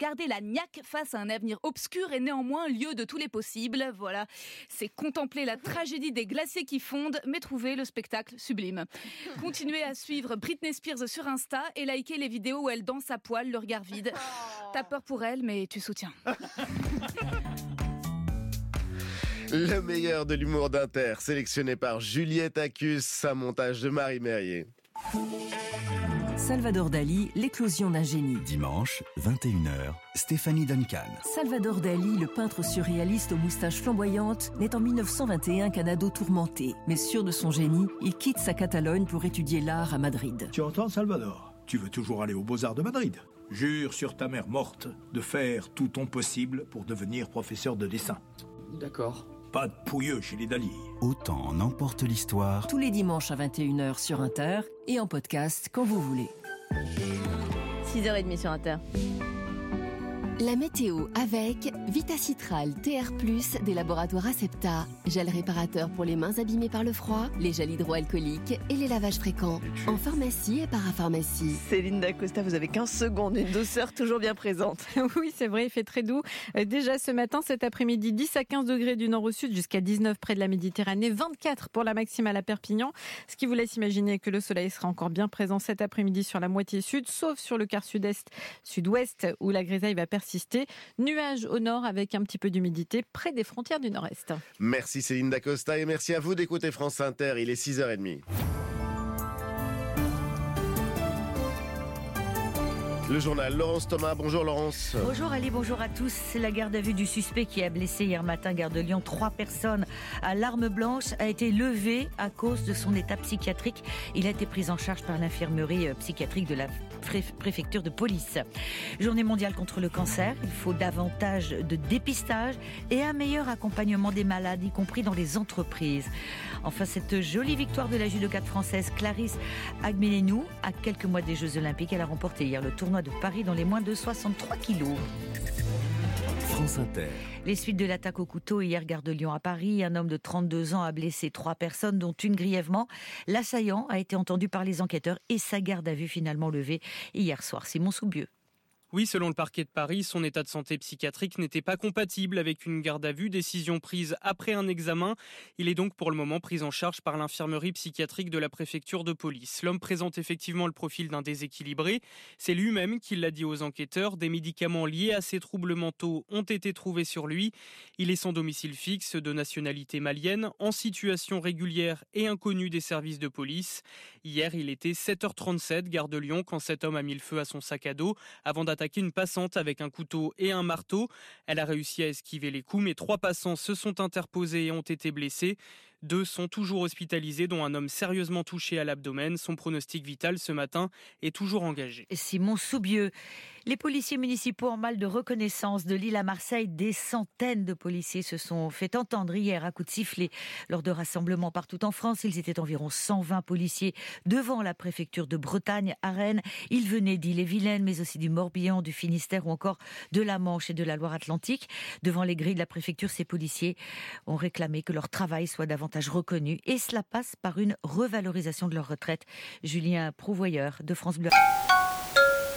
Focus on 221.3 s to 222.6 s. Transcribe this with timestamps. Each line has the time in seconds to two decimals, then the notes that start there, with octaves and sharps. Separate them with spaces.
221.32 G5 G#5 F6 G6 C#7
221.69 F#5 C#6 F#6
222.16 C#5 F6